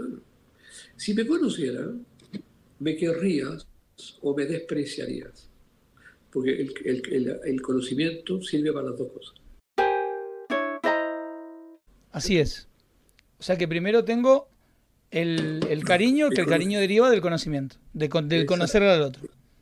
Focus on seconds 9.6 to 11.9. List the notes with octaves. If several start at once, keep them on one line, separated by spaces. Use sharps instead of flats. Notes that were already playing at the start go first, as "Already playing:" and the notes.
G4 A#4 C5 G#5
D4 E4 C#5
E4 C5 D#5 A#5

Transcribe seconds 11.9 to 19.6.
Así es. O sea que primero tengo el, cariño, que el cariño deriva del conocimiento, de, conocer al otro.